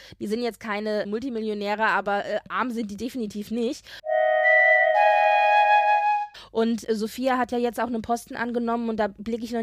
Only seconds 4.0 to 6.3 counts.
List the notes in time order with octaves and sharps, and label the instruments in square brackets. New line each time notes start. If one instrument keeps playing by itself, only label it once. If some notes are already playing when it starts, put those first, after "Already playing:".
[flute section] D#5 E5 F#5
[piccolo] B6
G#5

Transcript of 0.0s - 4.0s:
Die sind jetzt keine Multimillionäre, aber äh, arm sind die definitiv nicht.